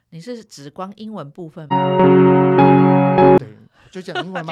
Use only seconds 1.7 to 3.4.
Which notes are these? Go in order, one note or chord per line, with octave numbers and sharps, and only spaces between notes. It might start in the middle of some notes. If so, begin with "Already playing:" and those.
Already playing: C#3 F#3 A#5
C#3 F#3
C#3 F#3 G#5
C#3 F#3 G#5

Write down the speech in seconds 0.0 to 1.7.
你是指光英文部分吗？